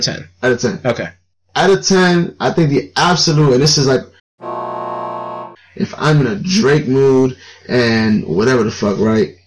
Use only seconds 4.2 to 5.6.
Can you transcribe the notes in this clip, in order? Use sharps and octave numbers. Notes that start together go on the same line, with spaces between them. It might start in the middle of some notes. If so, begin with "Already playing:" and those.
B2 F3 F#3 A3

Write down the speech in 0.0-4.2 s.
ten? out of ten. Okay. Out of ten, I think the absolute, and this is like